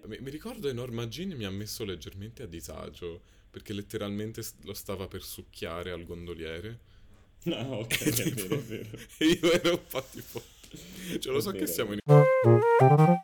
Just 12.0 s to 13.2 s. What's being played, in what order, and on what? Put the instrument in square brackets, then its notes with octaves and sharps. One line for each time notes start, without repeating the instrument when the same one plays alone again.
[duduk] D3 [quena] C5
[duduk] A#2 [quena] G#4
[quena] A#4
[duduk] C3 [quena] G5
[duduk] D3
[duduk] D#3 [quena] G5
[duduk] F3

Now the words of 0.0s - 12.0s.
Mi, mi ricordo che Norma Jean mi ha messo leggermente a disagio, perché letteralmente lo stava per succhiare al gondoliere. Ah, ok, è tipo- vero, è vero. Io ero un po' tipo... Cioè, lo so che vero, siamo è in.